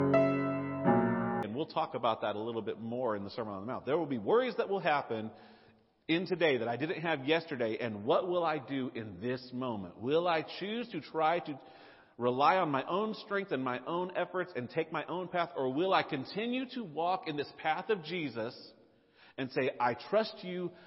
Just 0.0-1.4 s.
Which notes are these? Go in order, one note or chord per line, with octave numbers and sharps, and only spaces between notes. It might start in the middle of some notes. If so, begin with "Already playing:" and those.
Already playing: F#1 F#2 C#3
E5
B1 A#2 F#3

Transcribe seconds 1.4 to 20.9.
and we'll talk about that a little bit more in the Sermon on the Mount. There will be worries that will happen in today that I didn't have yesterday, and what will I do in this moment? Will I choose to try to rely on my own strength and my own efforts and take my own path, or will I continue to walk in this path of Jesus and say, I trust you,